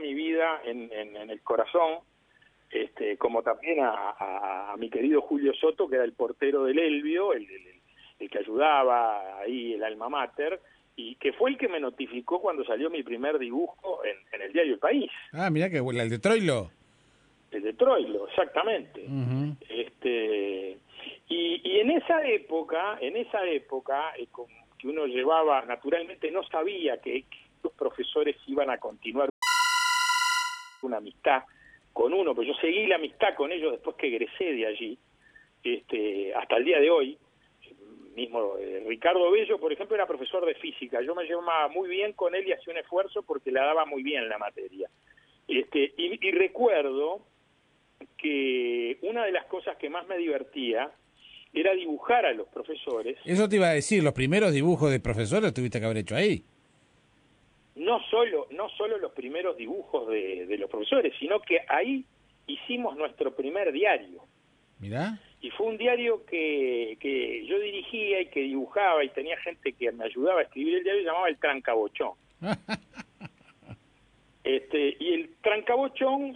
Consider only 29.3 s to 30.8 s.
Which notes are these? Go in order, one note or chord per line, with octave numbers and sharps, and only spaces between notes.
B5 F6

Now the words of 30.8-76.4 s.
una amistad con uno, pero yo seguí la amistad con ellos después que egresé de allí, este, hasta el día de hoy. Mismo eh, Ricardo Bello, por ejemplo, era profesor de física. Yo me llevaba muy bien con él y hacía un esfuerzo porque le daba muy bien la materia. Este, y recuerdo que una de las cosas que más me divertía era dibujar a los profesores. Eso te iba a decir, los primeros dibujos de profesores tuviste que haber hecho ahí. No solo, no solo los primeros dibujos de, los profesores, sino que ahí hicimos nuestro primer diario. Mirá. Y fue un diario que, que yo dirigía y que dibujaba y tenía gente que me ayudaba a escribir el diario, llamaba el Trancabochón. este, y el Trancabochón